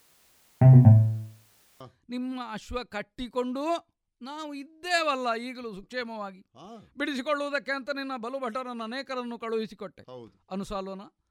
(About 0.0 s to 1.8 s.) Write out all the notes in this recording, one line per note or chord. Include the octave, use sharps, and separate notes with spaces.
C3
B2
A2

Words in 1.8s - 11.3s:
ನಿಮ್ಮ ಅಶ್ವ ಕಟ್ಟಿಕೊಂಡು ನಾವು ಇದ್ದೇವಲ್ಲ ಈಗಲೂ ಸುಕ್ಷೇಮವಾಗಿ. ಬಿಡಿಸಿಕೊಳ್ಳುವುದಕ್ಕೆ ಅಂತ ನಿನ್ನ ಬಲುಭಟರನ್ನು ಅನೇಕರನ್ನು ಕಳುಹಿಸಿಕೊಟ್ಟೆ. ಹೌದು. ಅನುಸಾಲ್ವನ